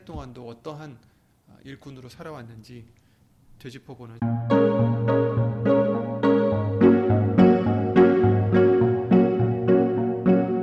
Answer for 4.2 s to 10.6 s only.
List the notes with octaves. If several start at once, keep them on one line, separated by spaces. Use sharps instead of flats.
A#2
G#3 C#4 A#4 C#5
A#2
G#3 C#4 A#4 C#5
A#2
G#3 C#4 A#4 C#5
A#2
G#3 C#4 A#4 C#5
G#2
F#3 A#3 C#4 F#4
G#2
F#3 A#3 C#4 F#4
G#2
F#3 A#3 C#4 F#4
G#2
F#3 A#3 C#4 F#4
A#2
F#3 A#3 C#4 F#4
A#2
F#3 A#3 C#4 F#4
A#2
F#3 A#3 C#4 F#4